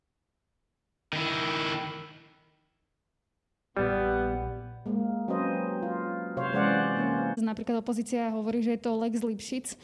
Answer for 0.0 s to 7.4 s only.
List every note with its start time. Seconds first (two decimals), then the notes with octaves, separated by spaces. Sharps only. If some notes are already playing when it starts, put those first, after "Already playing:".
1.13 D#3 E4
3.77 A#1 G3 B3
4.86 G#3 A#3
5.28 F#3 C4 C#4 B4 C5 D#5
5.83 F4
6.37 C3 C5 C#5 F5
6.53 E3 G#3 C#4 C5 D5 F#5
6.96 A#3 C#4 C5